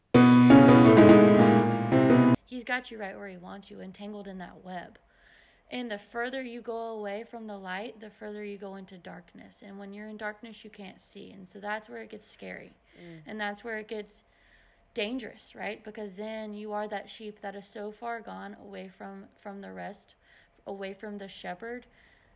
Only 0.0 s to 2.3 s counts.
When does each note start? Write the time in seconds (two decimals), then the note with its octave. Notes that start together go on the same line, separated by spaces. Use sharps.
0.14 B2 B3
0.50 C#3 C#4
0.68 B2 B3
0.85 A2 A3
0.97 G#2 G#3
1.09 G#2 G#3
1.38 A#2 A#3
1.92 C3 C4
2.10 B2 B3